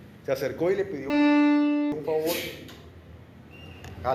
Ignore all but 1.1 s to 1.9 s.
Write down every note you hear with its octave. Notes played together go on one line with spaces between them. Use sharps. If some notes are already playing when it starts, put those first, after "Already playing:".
Already playing: D4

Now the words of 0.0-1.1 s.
se acercó y le pidió